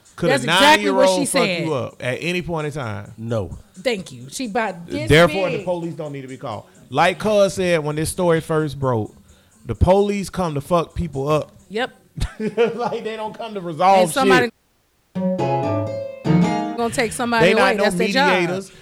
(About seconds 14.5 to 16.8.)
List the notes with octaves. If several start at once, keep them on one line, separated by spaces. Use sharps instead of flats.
F#3
C3 F4 G#4 B4 E5 G#5
G#2 C#3 D4
C5
D2 B2 D#3 F3 D#4 A4
G#3 A#3 D#4 G#4 B4 F5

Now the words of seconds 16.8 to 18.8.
gonna take somebody they away. not no That's their job. mediators.